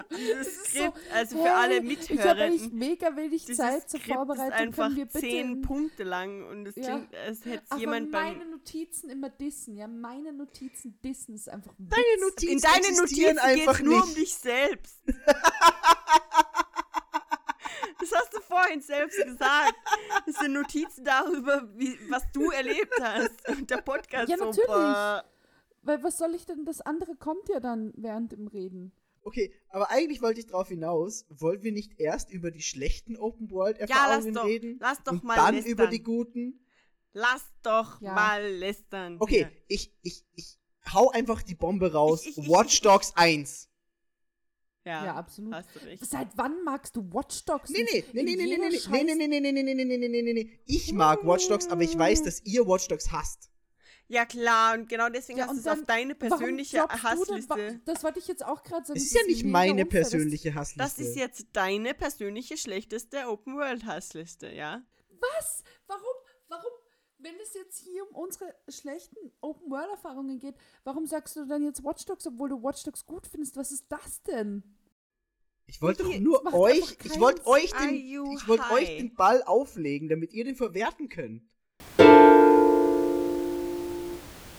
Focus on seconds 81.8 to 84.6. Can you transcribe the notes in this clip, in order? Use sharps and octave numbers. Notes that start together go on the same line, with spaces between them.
D4 E4 F4 A4 A#4 C5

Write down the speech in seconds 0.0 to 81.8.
Dieses ist Skript, so, also für hey, alle Ich habe eigentlich mega wenig Zeit zur Skript Vorbereitung. ist einfach wir bitte zehn Punkte lang und es Ja. klingt, als hätte es jemand meine beim... Notizen immer dissen, ja, meine Notizen dissen ist einfach Witz. Deine Notizen In deine existieren Notizen einfach nur um nicht. dich selbst. Das hast du vorhin selbst gesagt. Das sind Notizen darüber, wie, was du erlebt hast. Und der Podcast Ja, natürlich. boah. Weil was soll ich denn, das andere kommt ja dann während dem Reden. Okay, aber eigentlich wollte ich drauf hinaus, wollen wir nicht erst über die schlechten Ja, Open-World-Erfahrungen lass doch, reden? lass doch und mal dann lästern. über die guten? Lass doch Ja. mal lästern. Okay, ich, ich, ich hau einfach die Bombe raus. Ich- ich- ich- Watch Dogs 1. Ja, Ja, absolut. Hast du recht. Seit wann magst du Watch Dogs Nee, nee, nee, nee, nee, nee, nee, nee, nee, nee, nee, nee, nee, nee, nee, nee, nee, nee, nee. Ich mag Watch Dogs, aber ich weiß, dass ihr Watch Dogs hasst. Ja, klar, und genau deswegen Ja, hast du es auf deine persönliche denn- Hassliste. wa- Das wollte ich jetzt auch gerade sagen. Es ist ja nicht meine persönliche Hassliste. Das ist jetzt deine persönliche schlechteste Open-World-Hassliste, ja? Was? Warum? Warum? Wenn es jetzt hier um unsere schlechten Open-World-Erfahrungen geht, warum sagst du dann jetzt Watch Dogs, obwohl du Watch Dogs gut findest? Was ist das denn? Ich wollte doch nur euch, ich wollte euch den, ich wollte euch den Ball auflegen, damit ihr den verwerten könnt.